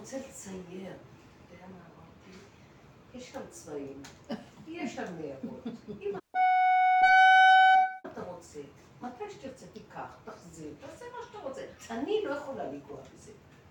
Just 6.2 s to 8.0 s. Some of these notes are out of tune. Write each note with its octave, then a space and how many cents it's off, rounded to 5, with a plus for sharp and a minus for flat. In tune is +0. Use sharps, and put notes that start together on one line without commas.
F#5 +0
F#5 +35